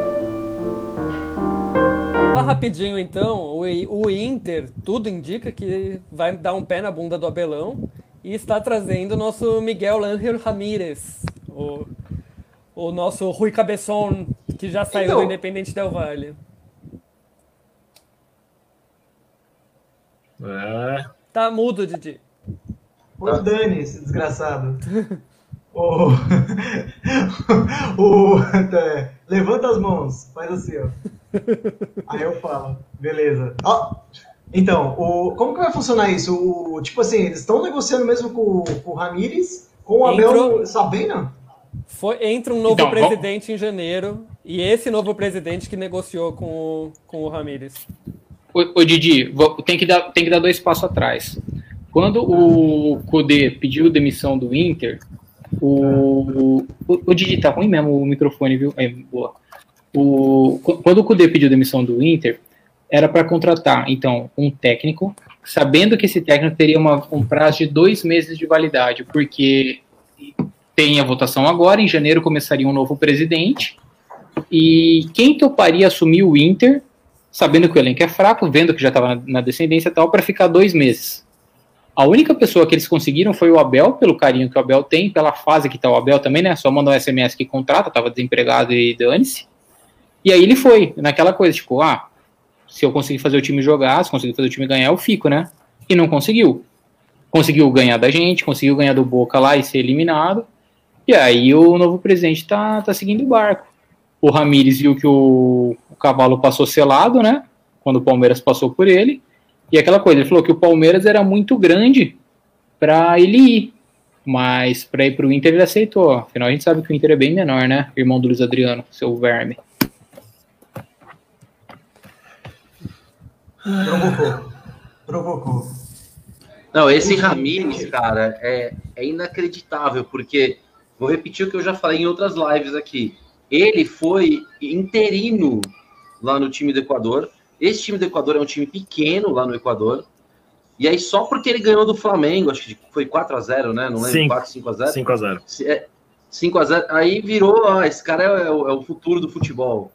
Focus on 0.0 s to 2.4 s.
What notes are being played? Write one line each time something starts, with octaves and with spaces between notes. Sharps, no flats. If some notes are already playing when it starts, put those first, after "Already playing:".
Already playing: A2 F3 A3 D5
A2
F3 A3
D#2
D#3 G3 D4 F4
D#2 C5
D#3 G3 D4 F4 A#4